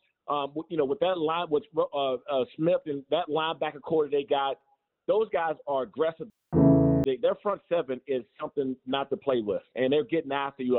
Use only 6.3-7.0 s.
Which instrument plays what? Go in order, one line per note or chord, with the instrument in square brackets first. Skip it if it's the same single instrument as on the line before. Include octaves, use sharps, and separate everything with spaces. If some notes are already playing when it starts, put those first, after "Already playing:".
[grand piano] E2 C#3 E3 A3 E4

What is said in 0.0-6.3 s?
um, you know, with that line with uh, uh, Smith and that linebacker quarter they got. Those guys are aggressive.